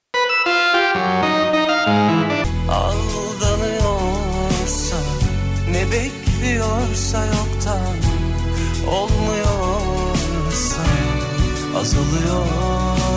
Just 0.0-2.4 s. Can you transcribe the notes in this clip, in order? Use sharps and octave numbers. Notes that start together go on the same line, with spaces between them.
B4
E6
F4
G4
F#2
D#4
D#4
F5
G#2
E3
D4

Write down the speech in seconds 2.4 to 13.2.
aldanıyorsa Ne bekliyorsa yoktan olmuyorsa Azalıyor